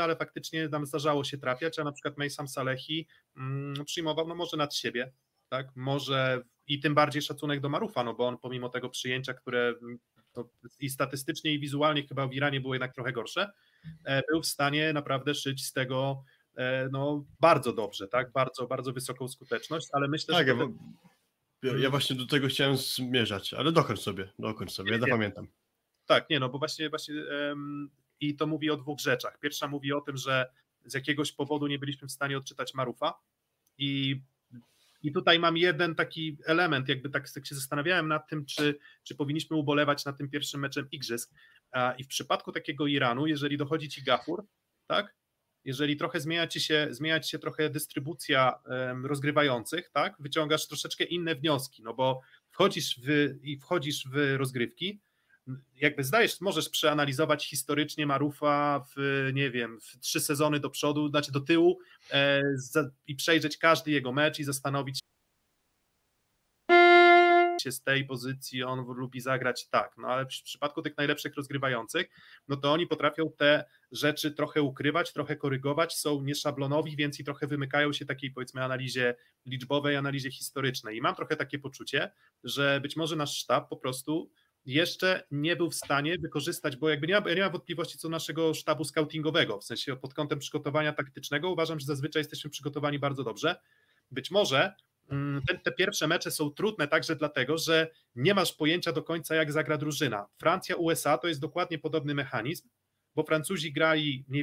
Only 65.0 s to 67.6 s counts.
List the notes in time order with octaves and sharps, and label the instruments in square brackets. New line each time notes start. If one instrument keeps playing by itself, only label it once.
[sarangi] F4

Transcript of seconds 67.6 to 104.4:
się z tej pozycji, on lubi zagrać tak, no ale w przypadku tych najlepszych rozgrywających, no to oni potrafią te rzeczy trochę ukrywać, trochę korygować, są nieszablonowi, więc i trochę wymykają się takiej powiedzmy analizie liczbowej, analizie historycznej. I mam trochę takie poczucie, że być może nasz sztab po prostu jeszcze nie był w stanie wykorzystać, bo jakby nie ma, nie ma wątpliwości co do naszego sztabu scoutingowego, w sensie pod kątem przygotowania taktycznego uważam, że zazwyczaj jesteśmy przygotowani bardzo dobrze. Być może mm, te, te, pierwsze mecze są trudne także dlatego, że nie masz pojęcia do końca, jak zagra drużyna. Francja, USA to jest dokładnie podobny mechanizm, bo Francuzi grali mniej